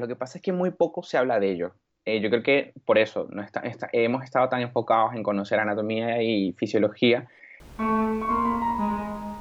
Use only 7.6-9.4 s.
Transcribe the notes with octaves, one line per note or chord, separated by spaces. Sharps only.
A3 C#6
C#6
A#3 C6
B5
A#5
G#3